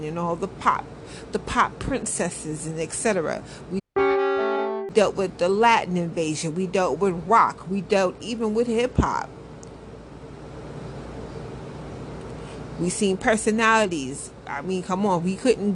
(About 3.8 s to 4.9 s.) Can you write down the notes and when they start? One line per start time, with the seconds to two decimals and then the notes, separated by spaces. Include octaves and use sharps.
3.96 C#4 G4
4.17 C#4
4.37 A3
4.57 A3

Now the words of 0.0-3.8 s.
and all the pop, the pop princesses and etc. We